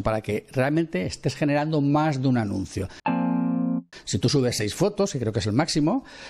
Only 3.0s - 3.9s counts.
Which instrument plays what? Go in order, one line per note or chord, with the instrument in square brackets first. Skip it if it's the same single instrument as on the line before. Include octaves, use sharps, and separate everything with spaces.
[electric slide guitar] F3 A#3 C4 D5 G#5 A5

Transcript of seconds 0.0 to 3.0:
para que realmente estés generando más de un anuncio.